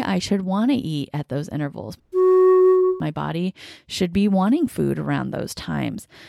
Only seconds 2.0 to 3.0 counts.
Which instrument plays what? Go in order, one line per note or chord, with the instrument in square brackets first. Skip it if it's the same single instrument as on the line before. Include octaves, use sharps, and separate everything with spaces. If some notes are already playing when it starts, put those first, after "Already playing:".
[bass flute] F#4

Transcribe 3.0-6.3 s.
My body should be wanting food around those times,